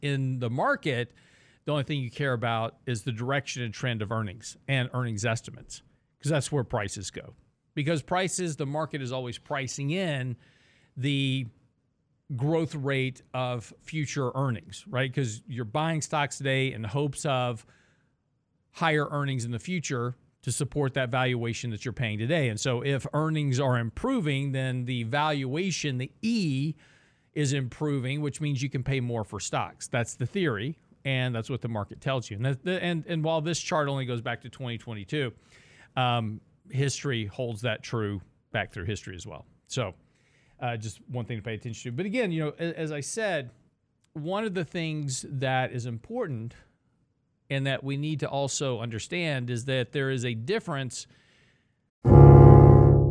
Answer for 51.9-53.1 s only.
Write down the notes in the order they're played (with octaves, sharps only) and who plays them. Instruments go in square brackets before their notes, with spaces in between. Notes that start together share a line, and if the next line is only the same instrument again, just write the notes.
[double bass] G#1 C#2